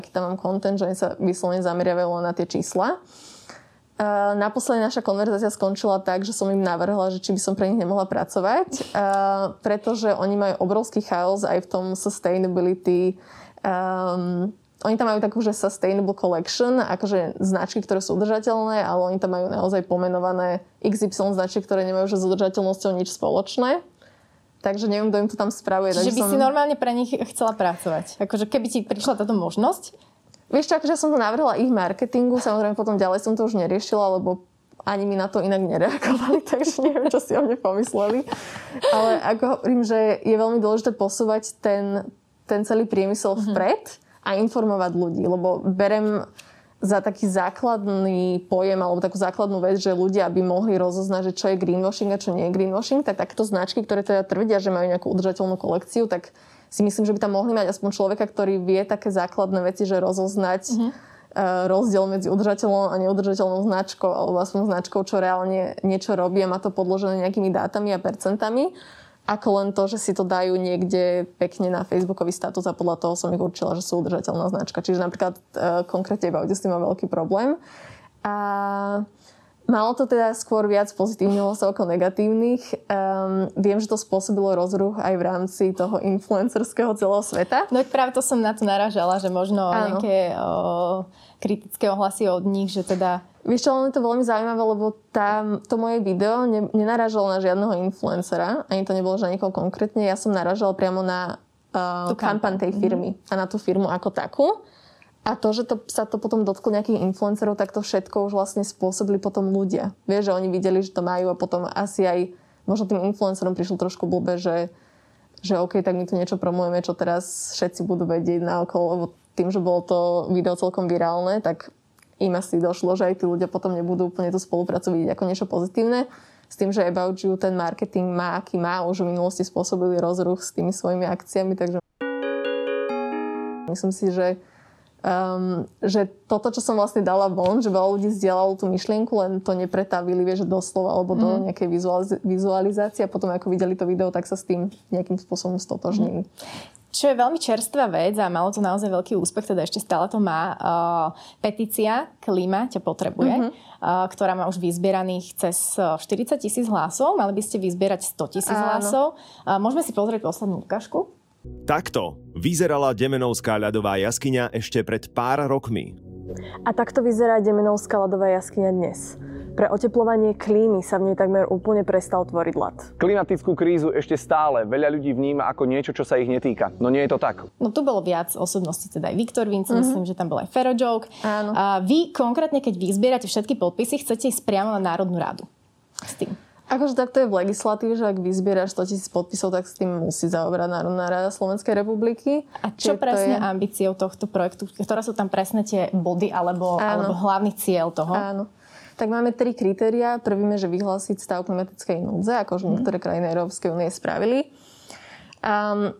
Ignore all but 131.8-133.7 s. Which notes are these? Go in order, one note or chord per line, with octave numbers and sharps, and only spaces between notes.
C#4 B4
G#4 C#5
C#4 B4
G#4 C#5
B3 G#5
D#4 G#4
B3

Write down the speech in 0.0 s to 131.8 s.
aký tam mám content, že oni sa vyslovene zameriavajú na tie čísla. Uh, naposledy naša konverzácia skončila tak, že som im navrhla, že či by som pre nich nemohla pracovať, uh, pretože oni majú obrovský chaos aj v tom sustainability um, oni tam majú takú, že sustainable collection, akože značky, ktoré sú udržateľné, ale oni tam majú naozaj pomenované XY značky, ktoré nemajú že s udržateľnosťou nič spoločné. Takže neviem, kto im to tam spravuje. Čiže by som... si normálne pre nich chcela pracovať. Akože keby ti prišla táto možnosť? Vieš čo, akože som to navrhla ich marketingu, samozrejme potom ďalej som to už neriešila, lebo ani mi na to inak nereagovali, takže neviem, čo si o mne pomysleli. Ale ako hovorím, že je veľmi dôležité posúvať ten, ten celý priemysel mm-hmm. vpred a informovať ľudí, lebo berem za taký základný pojem alebo takú základnú vec, že ľudia by mohli rozoznať, že čo je greenwashing a čo nie je greenwashing, tak takéto značky, ktoré teda tvrdia, že majú nejakú udržateľnú kolekciu, tak si myslím, že by tam mohli mať aspoň človeka, ktorý vie také základné veci, že rozoznať mm-hmm. rozdiel medzi udržateľnou a neudržateľnou značkou alebo aspoň značkou, čo reálne niečo robí a má to podložené nejakými dátami a percentami ako len to, že si to dajú niekde pekne na Facebookový status a podľa toho som ich určila, že sú udržateľná značka. Čiže napríklad e, konkrétne iba s tým má veľký problém. A Malo to teda skôr viac pozitívnych hlasov ako negatívnych. Um, viem, že to spôsobilo rozruch aj v rámci toho influencerského celého sveta. No práve to som na to naražala, že možno Áno. nejaké o, kritické ohlasy od nich, že teda Vieš čo, je to veľmi zaujímavé, lebo tá, to moje video ne, nenarážalo na žiadneho influencera, ani to nebolo, že niekoho konkrétne. Ja som naražala priamo na uh, kampaň tej firmy mm-hmm. a na tú firmu ako takú. A to, že to, sa to potom dotklo nejakých influencerov, tak to všetko už vlastne spôsobili potom ľudia. Vieš, že oni videli, že to majú a potom asi aj možno tým influencerom prišlo trošku blbe, že, že OK, tak my tu niečo promujeme, čo teraz všetci budú vedieť na okolo, lebo tým, že bolo to video celkom virálne, tak im asi došlo, že aj tí ľudia potom nebudú úplne tú spoluprácu vidieť ako niečo pozitívne. S tým, že About You ten marketing má, aký má, už v minulosti spôsobili rozruch s tými svojimi akciami, takže